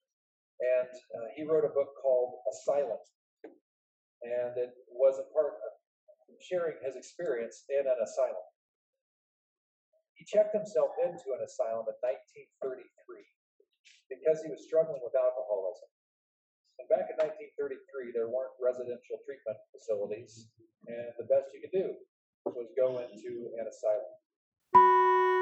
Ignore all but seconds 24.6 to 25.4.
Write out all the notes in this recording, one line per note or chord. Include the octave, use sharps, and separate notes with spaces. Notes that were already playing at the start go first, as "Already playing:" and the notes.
F#4 B5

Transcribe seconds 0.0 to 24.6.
And uh, he wrote a book called Asylum. And it was a part of sharing his experience in an asylum. He checked himself into an asylum in 1933 because he was struggling with alcoholism. And back in 1933, there weren't residential treatment facilities, and the best you could do was go into an asylum.